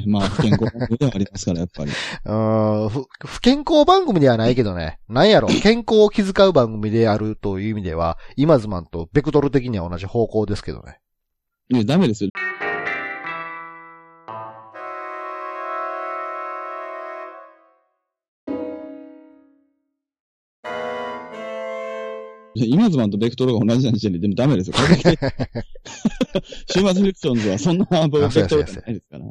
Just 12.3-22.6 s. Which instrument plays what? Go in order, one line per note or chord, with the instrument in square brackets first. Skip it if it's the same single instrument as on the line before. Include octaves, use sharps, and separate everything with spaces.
[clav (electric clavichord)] G3 F#4
G#1 F2 G#3 A#3 F#4 G4
C4 D4 E4 G4
E3 E4 E5
A2
[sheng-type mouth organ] E4 F#4 C5 C#5 D#5 E5
[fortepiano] C#4 D#4 B4
[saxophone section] E2 A2 A#3 B4 D#5 F5
A3 C5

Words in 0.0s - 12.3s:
まあ、不健康番組ではありますから、やっぱり。うーん、ふ不健康番組ではないけどね。なんやろ、健康を気遣う番組であるという意味では、イマズマンとベクトル的には同じ方向ですけどね。いや、ダメですよ。